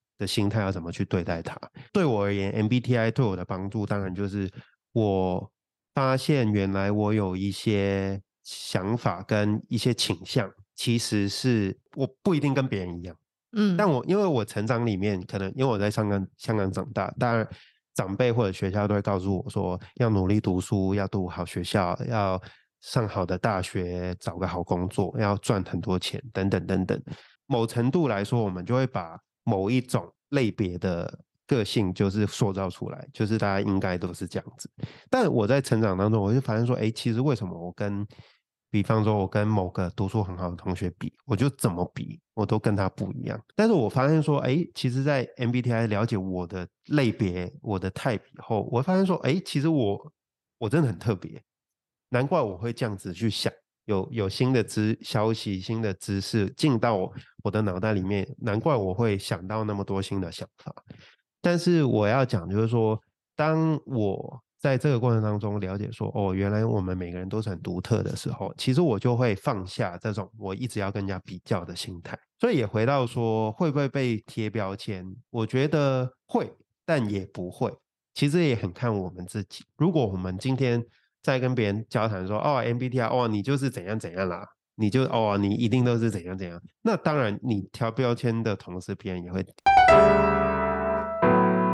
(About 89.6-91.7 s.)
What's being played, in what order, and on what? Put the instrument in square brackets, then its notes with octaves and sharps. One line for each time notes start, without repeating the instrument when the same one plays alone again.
[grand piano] G5
F#5
D2 C#3 G3 E5
A2 F#3 B3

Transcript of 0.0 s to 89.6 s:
的心态要怎么去对待它。对我而言，MBTI 对我的帮助，当然就是 我发现原来我有一些想法跟一些倾向。其实是我不一定跟别人一样，嗯，但我因为我成长里面可能因为我在香港香港长大，当然长辈或者学校都会告诉我说要努力读书，要读好学校，要上好的大学，找个好工作，要赚很多钱等等等等。某程度来说，我们就会把某一种类别的个性就是塑造出来，就是大家应该都是这样子。但我在成长当中，我就发现说，哎，其实为什么我跟比方说，我跟某个读书很好的同学比，我就怎么比，我都跟他不一样。但是我发现说，哎，其实，在 MBTI 了解我的类别、我的 type 以后，我发现说，哎，其实我 我真的很特别，难怪我会这样子去想，有有新的知消息、新的知识进到我的脑袋里面，难怪我会想到那么多新的想法。但是我要讲，就是说，当我在这个过程当中了解说，哦，原来我们每个人都是很独特的时候，其实我就会放下这种我一直要跟人家比较的心态。所以也回到说，会不会被贴标签？我觉得会，但也不会。其实也很看我们自己。如果我们今天 在跟别人交谈说，哦，MBTI，哦，你就是怎样怎样啦，你就哦，你一定都是怎样怎样。那当然，你挑标签的同时，别人也会